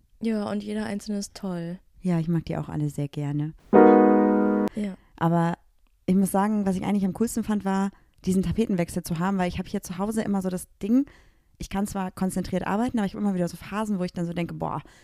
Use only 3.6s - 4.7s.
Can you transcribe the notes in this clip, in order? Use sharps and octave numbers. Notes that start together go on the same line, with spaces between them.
G#3 B3 D#4 F#4 A#4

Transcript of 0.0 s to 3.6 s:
Ja, und jeder einzelne ist toll. Ja, ich mag die auch alle sehr gerne.